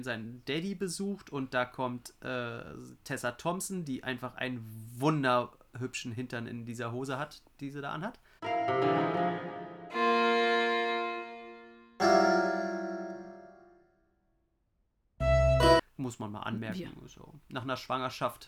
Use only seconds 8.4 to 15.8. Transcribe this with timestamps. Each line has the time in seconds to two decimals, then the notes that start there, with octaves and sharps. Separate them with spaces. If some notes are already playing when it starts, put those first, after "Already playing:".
8.42 E4 A#4 F5
8.68 C3
8.82 D3 E3 D#4 F4
8.95 G#3 D#4 E4
9.14 F3 G#3
9.92 A#3 F4
12.00 F#3 G3 E4 F4
15.20 C2 E5
15.60 E4 B4 D#5